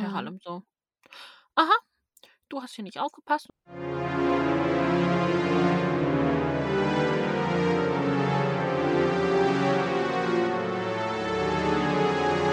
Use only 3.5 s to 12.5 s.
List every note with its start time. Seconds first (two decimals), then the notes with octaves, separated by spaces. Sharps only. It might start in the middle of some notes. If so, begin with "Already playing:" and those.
3.65 E2 C#3 F3 F4
3.99 E4
4.32 E2 C#3 F3 E4
4.66 F4
4.99 F#2 D3 F3
5.32 F#4
5.66 D#2 C#3 E3
6.32 D#2 D3 G3 B4
6.99 F2 D3 F3 A#4
7.67 E2 C#3 F#3 A4
8.00 G#4
8.33 F2 D3 F3 G4
8.67 G4
9.00 E2 C#3 F#3
9.34 F#4
9.67 A#2 F3
10.34 A2 F#3 A4
10.67 A4
11.02 D#2 D3 F#3
11.34 G#4
11.68 F2 D3 F#3